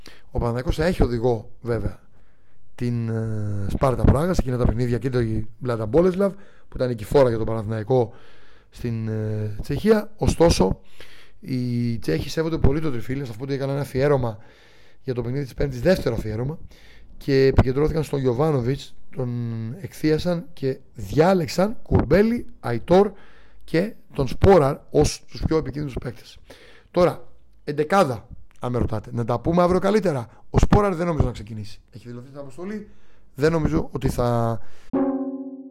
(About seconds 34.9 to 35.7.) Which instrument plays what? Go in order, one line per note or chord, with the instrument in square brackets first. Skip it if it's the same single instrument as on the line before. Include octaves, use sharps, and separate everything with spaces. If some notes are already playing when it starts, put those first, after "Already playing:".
[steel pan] C4 C#4 F#4 C5 C#5 G5